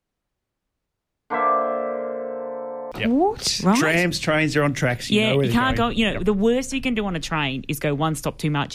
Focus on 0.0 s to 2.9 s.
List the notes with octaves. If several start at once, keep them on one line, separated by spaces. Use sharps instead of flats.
D3 A#3 C5 E5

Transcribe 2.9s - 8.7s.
Yep. What? Right? Trams, trains, they're on tracks. You Yeah, know where you can't going. go. You know, Yep. the worst you can do on a train is go one stop too much.